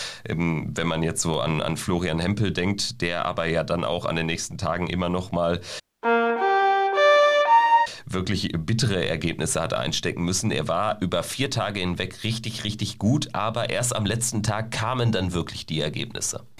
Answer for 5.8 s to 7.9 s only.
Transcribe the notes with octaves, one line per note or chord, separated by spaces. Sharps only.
A#3
G4
D5
A#5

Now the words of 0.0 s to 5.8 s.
Ähm, wenn man jetzt so an, an Florian Hempel denkt, der aber ja dann auch an den nächsten Tagen immer noch mal